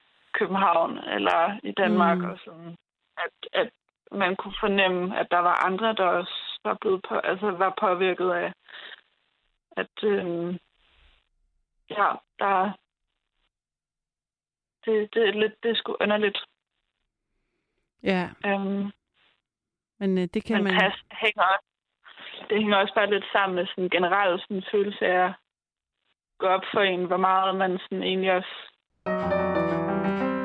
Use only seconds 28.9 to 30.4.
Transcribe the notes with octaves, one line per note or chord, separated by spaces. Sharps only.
F#3 D#5
F2
D5
F#3
E3 D5
E3
G3
G3
C4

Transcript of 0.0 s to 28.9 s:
København eller i Danmark, mm. og sådan, at, at man kunne fornemme, at der var andre, der også var, blevet på, altså, var påvirket af, at øhm, ja, der det, det er lidt, det er sgu underligt. Ja, Øhm, men øh, det kan men man... pas hænger også, det hænger også bare lidt sammen med sådan en generel sådan følelse af at gå op for en, hvor meget man sådan egentlig også